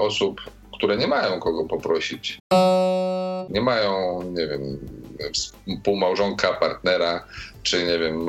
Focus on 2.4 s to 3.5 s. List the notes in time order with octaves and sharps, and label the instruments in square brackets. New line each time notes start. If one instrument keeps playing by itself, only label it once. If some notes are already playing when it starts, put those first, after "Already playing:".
[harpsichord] F#3